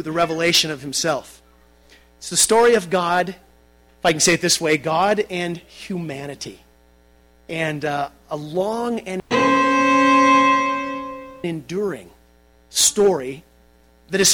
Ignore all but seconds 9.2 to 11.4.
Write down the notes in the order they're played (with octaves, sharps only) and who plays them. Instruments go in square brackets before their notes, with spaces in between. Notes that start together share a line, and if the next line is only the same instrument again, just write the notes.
[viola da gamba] C#4 C5